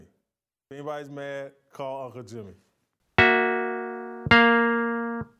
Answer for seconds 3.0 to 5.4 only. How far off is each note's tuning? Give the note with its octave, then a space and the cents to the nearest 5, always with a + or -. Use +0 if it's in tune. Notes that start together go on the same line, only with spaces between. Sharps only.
A#3 +0 F#4 -10 E5 +0
A#3 +0 F5 +0